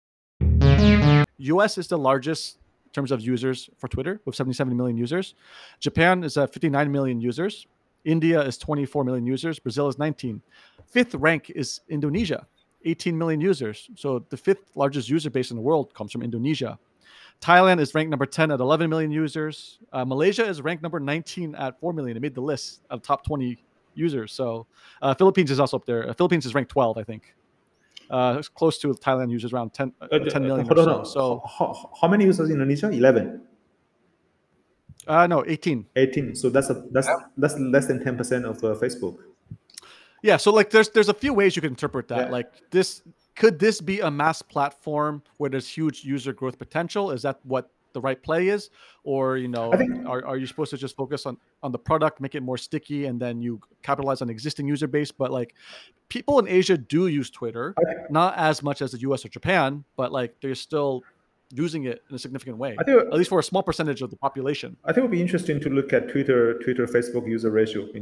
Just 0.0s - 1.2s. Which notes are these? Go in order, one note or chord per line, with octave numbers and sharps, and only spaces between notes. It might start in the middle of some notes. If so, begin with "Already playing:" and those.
D#1
C#3
G#3
D3